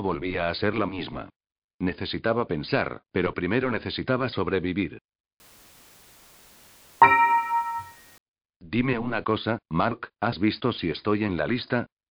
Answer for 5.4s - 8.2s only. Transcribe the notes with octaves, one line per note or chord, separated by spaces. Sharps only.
A#5 E6 A#6 D7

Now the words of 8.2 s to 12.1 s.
Dime una cosa, Mark, ¿has visto si estoy en la lista?